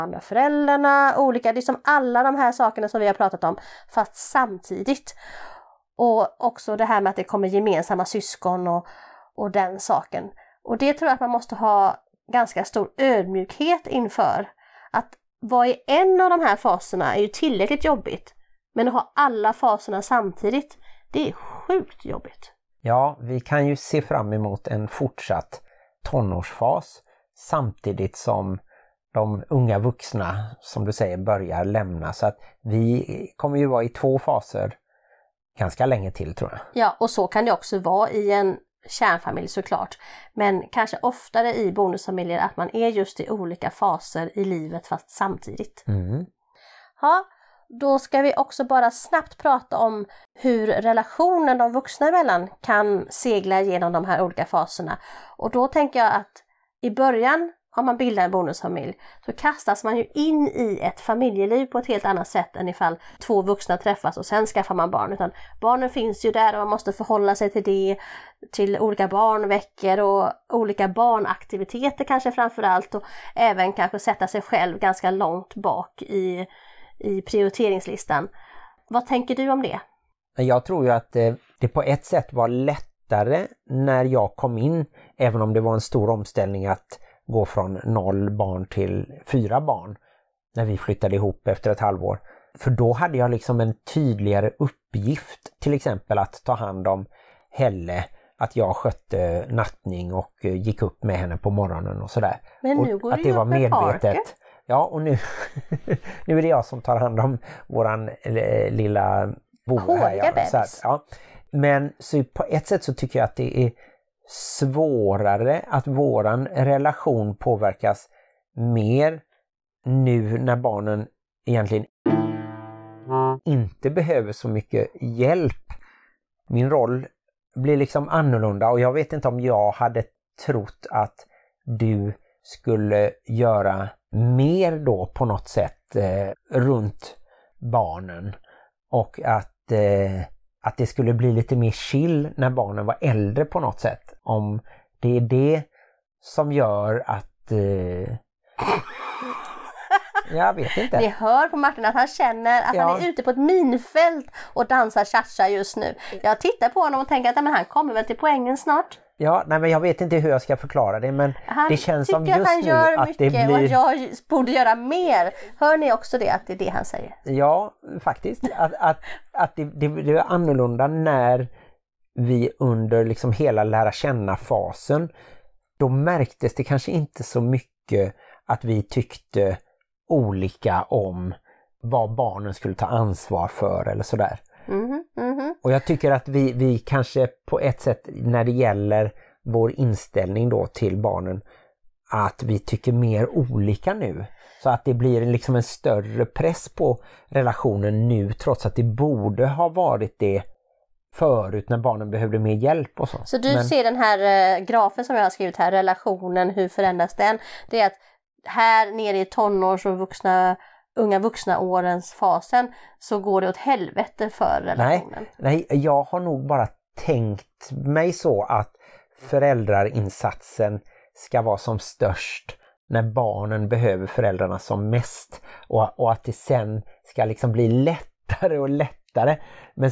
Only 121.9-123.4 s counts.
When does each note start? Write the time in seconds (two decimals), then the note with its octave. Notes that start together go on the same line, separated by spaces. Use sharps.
122.06 A2 D#3 E4
123.05 C3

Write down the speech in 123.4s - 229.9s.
inte behöver så mycket hjälp. Min roll blir liksom annorlunda och jag vet inte om jag hade trott att du skulle göra mer då på något sätt eh, runt barnen och att, eh, att det skulle bli lite mer chill när barnen var äldre på något sätt. Om det är det som gör att... Eh, jag vet inte. Ni hör på Martin att han känner att Ja. han är ute på ett minfält och dansar cha-cha just nu. Jag tittar på honom och tänker att "Ja, men han kommer väl till poängen snart. Ja, nej, men jag vet inte hur jag ska förklara det men Han det känns som att just han nu gör att mycket det och att blir... jag borde göra mer. Hör ni också det, att det är det han säger? Ja, faktiskt. Att, att, att det, det, det är annorlunda när vi under liksom hela lära känna-fasen, då märktes det kanske inte så mycket att vi tyckte olika om vad barnen skulle ta ansvar för eller sådär. Mhm, mhm. Och jag tycker att vi, vi kanske på ett sätt när det gäller vår inställning då till barnen att vi tycker mer olika nu. Så att det blir liksom en större press på relationen nu trots att det borde ha varit det förut när barnen behövde mer hjälp och så. Så du Men- ser den här eh, grafen som jag har skrivit här, relationen, hur förändras den? Det är att här nere i tonårs och vuxna, unga vuxna årens fasen så går det åt helvete för Nej, relationen. nej, jag har nog bara tänkt mig så att föräldrarinsatsen ska vara som störst när barnen behöver föräldrarna som mest och, och att det sen ska liksom bli lättare och lättare. Men